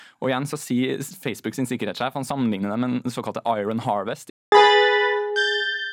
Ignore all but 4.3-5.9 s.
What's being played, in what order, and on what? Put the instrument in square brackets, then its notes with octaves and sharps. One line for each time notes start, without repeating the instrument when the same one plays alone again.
[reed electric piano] G#4 [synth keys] B4 B5 A6
[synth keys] G6 A6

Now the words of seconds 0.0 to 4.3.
Og igjen så sier Facebook sin sikkerhetssjef han sammenligner det med den såkalte Iron Harvest